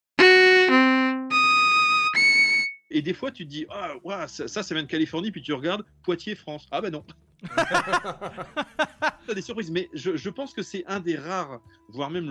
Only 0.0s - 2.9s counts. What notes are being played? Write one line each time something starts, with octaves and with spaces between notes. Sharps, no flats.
F#4
C4
D#6
C#7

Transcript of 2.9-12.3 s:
Et des fois, tu te dis, ah, ça, ça, vient de Californie, puis tu regardes Poitiers, France. Ah, ben non. T'as des surprises, mais je, je pense que c'est un des rares, voire même